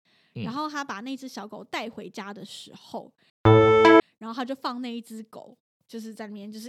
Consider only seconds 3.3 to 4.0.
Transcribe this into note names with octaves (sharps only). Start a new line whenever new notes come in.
A2 A4
E4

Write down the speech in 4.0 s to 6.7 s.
然后他就放那一只狗，就是在里面就是。